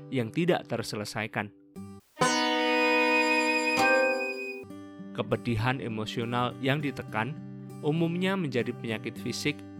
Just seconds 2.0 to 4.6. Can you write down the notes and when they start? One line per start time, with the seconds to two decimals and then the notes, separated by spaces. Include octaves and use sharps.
2.21 B3 D#4
2.64 D#7
3.77 C4 G4